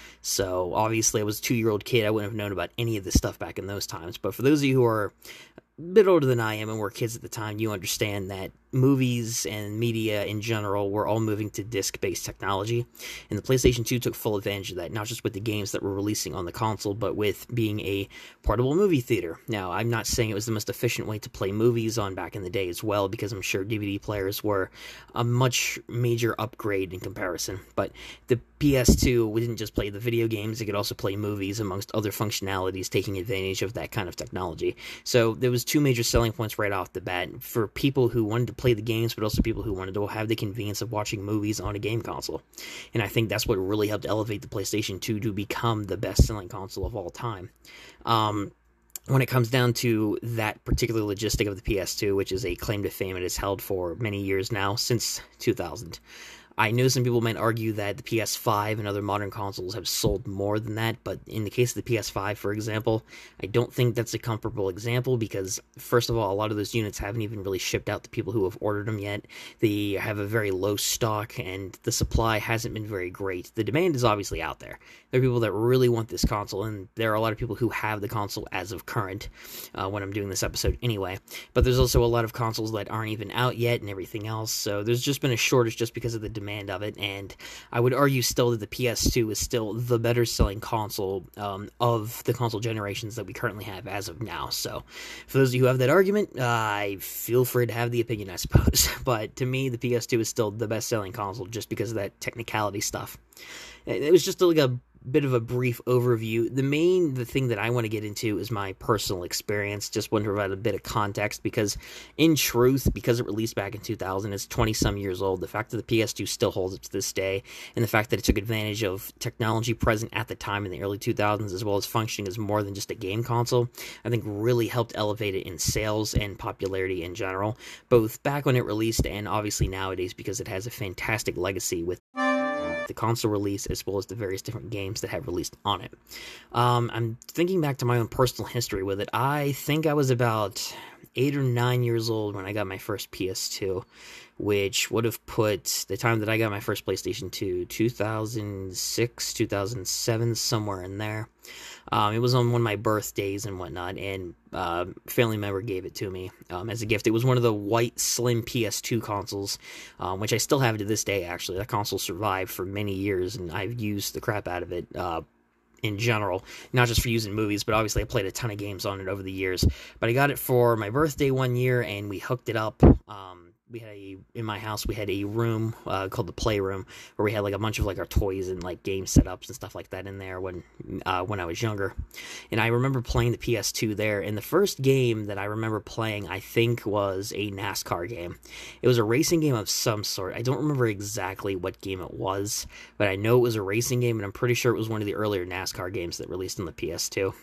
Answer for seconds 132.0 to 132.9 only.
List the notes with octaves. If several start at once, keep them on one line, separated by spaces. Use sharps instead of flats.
C4 D5
D3
E2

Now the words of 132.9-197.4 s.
the console release as well as the various different games that have released on on it. Um, I'm thinking back to my own personal history with it. I think I was about eight or nine years old when I got my first PS2, which would have put the time that I got my first PlayStation 2, 2006, 2007, somewhere in there. Um, it was on one of my birthdays and whatnot, and uh, family member gave it to me um, as a gift. It was one of the white slim PS2 consoles, um, which I still have to this day. Actually, that console survived for many years, and I've used the crap out of it. Uh, in general, not just for using movies, but obviously I played a ton of games on it over the years. But I got it for my birthday one year, and we hooked it up. Um, we had a in my house we had a room uh, called the playroom where we had like a bunch of like our toys and like game setups and stuff like that in there when uh, when I was younger, and I remember playing the PS2 there. And the first game that I remember playing, I think, was a NASCAR game. It was a racing game of some sort. I don't remember exactly what game it was, but I know it was a racing game, and I'm pretty sure it was one of the earlier NASCAR games that released on the PS2.